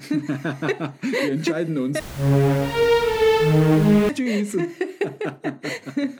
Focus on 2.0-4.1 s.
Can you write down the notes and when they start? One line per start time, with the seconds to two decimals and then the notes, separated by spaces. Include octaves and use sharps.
2.15 C#3
2.57 A#4
3.00 A4
3.38 D#3
3.72 G#3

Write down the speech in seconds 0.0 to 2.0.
Wir entscheiden uns.